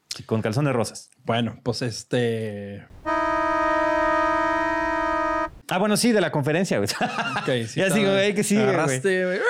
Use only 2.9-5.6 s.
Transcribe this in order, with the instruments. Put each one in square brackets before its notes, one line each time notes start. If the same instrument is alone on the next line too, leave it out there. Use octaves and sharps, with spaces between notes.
[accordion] D#4 E4 D#5